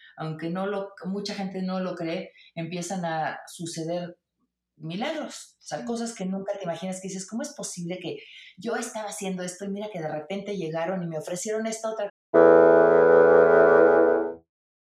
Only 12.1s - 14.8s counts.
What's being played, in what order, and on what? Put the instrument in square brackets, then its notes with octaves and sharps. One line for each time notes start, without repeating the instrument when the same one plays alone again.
[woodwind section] E2 A2 E3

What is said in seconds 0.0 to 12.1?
Aunque no lo, mucha gente no lo cree, empiezan a suceder milagros, o sea, cosas que nunca te imaginas que dices, ¿cómo es posible que yo estaba haciendo esto y mira que de repente llegaron y me ofrecieron esta otra